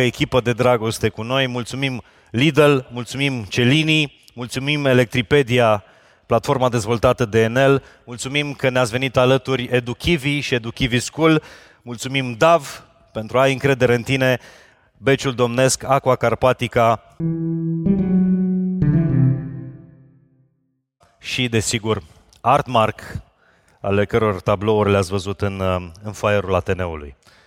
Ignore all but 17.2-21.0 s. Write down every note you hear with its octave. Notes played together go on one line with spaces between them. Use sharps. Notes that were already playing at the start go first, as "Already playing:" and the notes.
Already playing: E3
G3
F#3
D3
E3
C3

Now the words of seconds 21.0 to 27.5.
și, desigur, Artmark, ale căror tablouri le-ați văzut în, uh, în foaierul Ateneului.